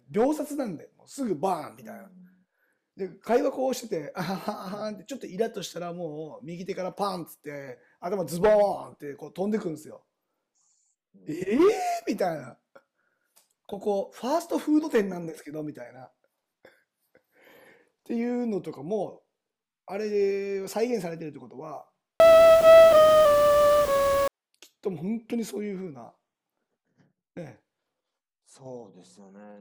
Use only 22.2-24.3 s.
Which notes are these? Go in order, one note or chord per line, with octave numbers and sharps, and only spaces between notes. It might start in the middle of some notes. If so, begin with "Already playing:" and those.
Already playing: E5
E5
D#5
D5
C#5